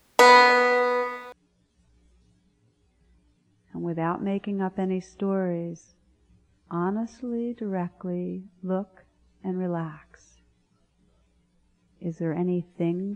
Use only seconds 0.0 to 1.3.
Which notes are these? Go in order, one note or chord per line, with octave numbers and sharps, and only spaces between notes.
B3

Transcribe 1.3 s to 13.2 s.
And without making up any stories, honestly, directly look and relax. Is there anything